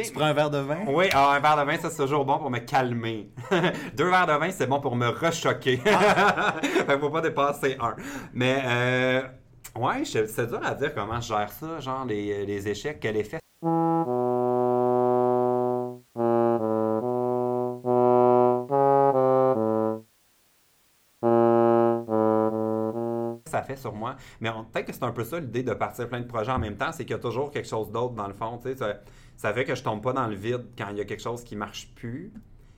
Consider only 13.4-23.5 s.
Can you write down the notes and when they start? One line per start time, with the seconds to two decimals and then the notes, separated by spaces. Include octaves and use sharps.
13.63 E3
14.06 B2
16.17 A#2
16.59 A2
17.02 B2
17.86 B2
18.71 C#3
19.13 C3
19.55 A2
21.24 A#2
22.09 A2
22.51 A2
22.93 A#2